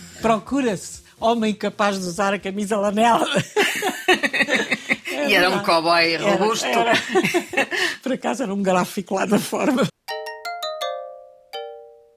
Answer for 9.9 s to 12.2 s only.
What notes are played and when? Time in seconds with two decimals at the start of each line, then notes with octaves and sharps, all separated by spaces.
10.08 A4 D#5 G5 A#5 A#6
10.26 A#5 A#6
10.45 F5 F6
10.63 D#5 D#6
10.81 C5 D5 F5 D6
11.53 A#4 D5 G5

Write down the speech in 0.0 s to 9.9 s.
Procura-se homem capaz de usar a camisa Lanela. E era um cowboy robusto. Era, era. Por acaso era um gráfico lá da forma.